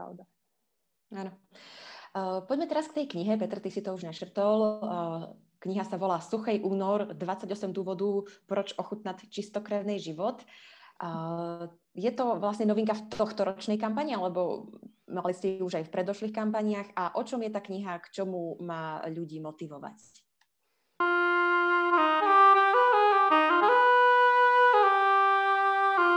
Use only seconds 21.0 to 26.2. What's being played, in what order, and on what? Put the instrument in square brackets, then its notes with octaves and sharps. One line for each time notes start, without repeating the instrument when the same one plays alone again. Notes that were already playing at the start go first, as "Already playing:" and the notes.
Already playing: [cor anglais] F4
F4
D#4
G#4
G4
G4
B4
G#4
G4
D#4
F4
G#4
B4
G#4
G4
F4